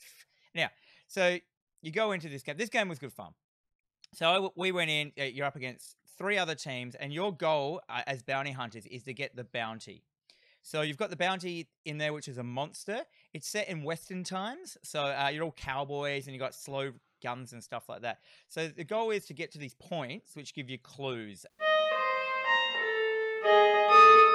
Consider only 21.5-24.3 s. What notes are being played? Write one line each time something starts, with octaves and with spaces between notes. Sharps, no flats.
D#5
C5
A#5
A4
G#4 D#5
A4 D#6